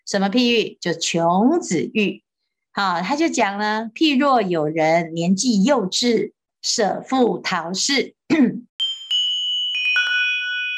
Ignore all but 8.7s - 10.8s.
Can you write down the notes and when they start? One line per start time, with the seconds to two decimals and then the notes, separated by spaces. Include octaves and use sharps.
8.80 G7
9.11 F#7
9.75 D#7
9.85 D#7
9.96 F#6
10.07 F#6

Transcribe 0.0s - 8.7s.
什么譬喻？就穷子喻。好，他就讲了：譬若有人年纪幼稚，舍父逃世，